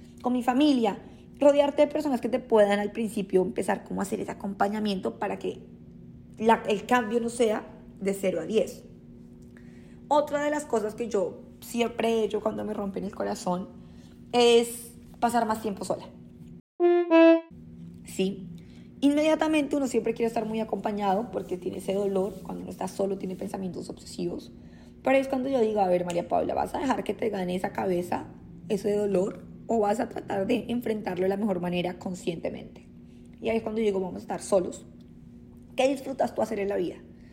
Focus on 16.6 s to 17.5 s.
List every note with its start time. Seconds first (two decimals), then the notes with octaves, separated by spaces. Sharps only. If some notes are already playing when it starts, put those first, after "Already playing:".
16.80 F4
17.11 E4